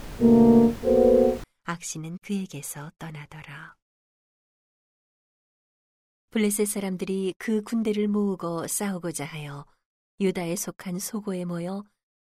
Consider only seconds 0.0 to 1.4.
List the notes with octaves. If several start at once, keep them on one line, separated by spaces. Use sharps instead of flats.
B2 D3 A3 A#3
A#3 B3 F#4 A4 B4 C5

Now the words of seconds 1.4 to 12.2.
악신은 그에게서 떠나더라. 블레셋 사람들이 그 군대를 모으고 싸우고자 하여 유다에 속한 소고에 모여